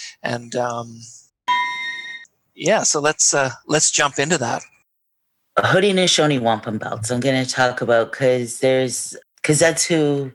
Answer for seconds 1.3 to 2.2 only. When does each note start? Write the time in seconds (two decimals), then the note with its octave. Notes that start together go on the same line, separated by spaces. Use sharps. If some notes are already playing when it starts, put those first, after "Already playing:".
1.48 B5 A#6 C7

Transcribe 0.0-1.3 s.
And um,